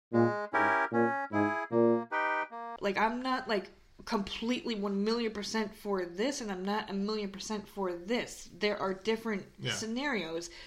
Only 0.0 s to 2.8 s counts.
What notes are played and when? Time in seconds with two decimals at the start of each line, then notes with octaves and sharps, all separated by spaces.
0.13 A#2 G#3
0.53 G#2 C#4 E4 G4 A#4
0.92 A#2 C#4
1.32 G#2 E4 G#4
1.71 A#2 A#3
2.11 D#4 G4 B4 G5
2.51 A#3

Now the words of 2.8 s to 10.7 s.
Like I'm not like completely one million percent for this, and I'm not a million percent for this. There are different Yeah. scenarios